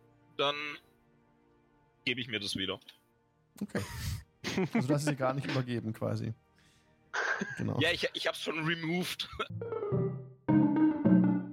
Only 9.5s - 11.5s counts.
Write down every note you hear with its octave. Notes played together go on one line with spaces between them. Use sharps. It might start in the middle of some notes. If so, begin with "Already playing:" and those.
Already playing: A2 F3
A#4
A4
G#4
C3 E3 G3 G4
C#3 F3 G#3 D#4
D4
D#4
D4
B2 F#3 A3 D#4
D4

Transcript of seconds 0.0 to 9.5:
Dann gebe ich mir das wieder. Okay. Also du hast sie gar nicht übergeben quasi. Genau. Ja, ich, ich hab's schon removed.